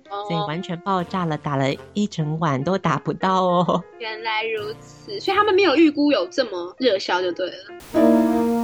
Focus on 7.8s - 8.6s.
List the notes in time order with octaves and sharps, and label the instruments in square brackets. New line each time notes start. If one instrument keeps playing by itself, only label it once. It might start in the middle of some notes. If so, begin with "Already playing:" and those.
[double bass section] A#3 [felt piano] D#4 E4 D5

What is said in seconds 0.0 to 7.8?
所以完全爆炸了，打了一整晚都打不到哦。原来如此，所以他们没有预估有这么热销就对了。